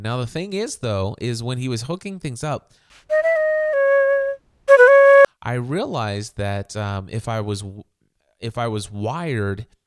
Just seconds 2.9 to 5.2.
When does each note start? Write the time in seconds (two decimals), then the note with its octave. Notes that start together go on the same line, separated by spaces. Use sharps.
3.10 D#5
3.23 E5
3.36 D#5
3.73 C#5
4.68 C#5
4.78 B4
4.88 C#5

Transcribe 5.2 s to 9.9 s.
I realized that um, if I was if I was wired